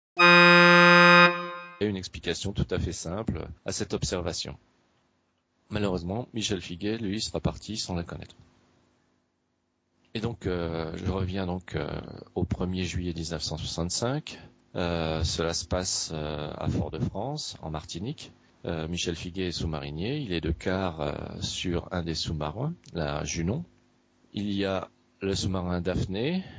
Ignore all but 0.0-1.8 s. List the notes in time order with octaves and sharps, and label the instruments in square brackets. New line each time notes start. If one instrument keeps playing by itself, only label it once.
[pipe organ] F3 D#6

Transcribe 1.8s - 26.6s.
a une explication tout à fait simple à cette observation. Malheureusement, Michel Figuet, lui, sera parti sans la connaître. Et donc, euh, je reviens donc au 1er juillet 1965. cela se passe à Fort-de-France, en Martinique. Michel Figuet est sous-marinier. Il est de quart sur un des sous-marins, la Junon. il y a le sous-marin Daphné